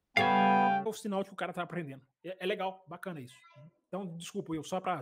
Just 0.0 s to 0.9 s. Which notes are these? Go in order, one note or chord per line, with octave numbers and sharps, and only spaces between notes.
C#3 G3 A3 B3 F5 G5 G#5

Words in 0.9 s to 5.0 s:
o sinal de que o cara está aprendendo. É, é, legal, bacana isso. Então, desculpa, eu só para